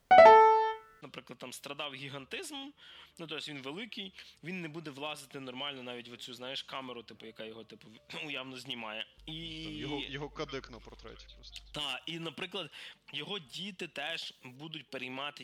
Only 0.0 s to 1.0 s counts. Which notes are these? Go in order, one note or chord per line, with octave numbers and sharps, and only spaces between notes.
F#5
E5
A4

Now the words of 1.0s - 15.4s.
наприклад, там страдав гігантизмом, ну тобто він великий, він не буде влазити нормально навіть в оцю, знаєш, камеру, типу, яка його типу уявно знімає. І... Там його, його кадик на портреті просто. Так, і, наприклад, його діти теж будуть переймати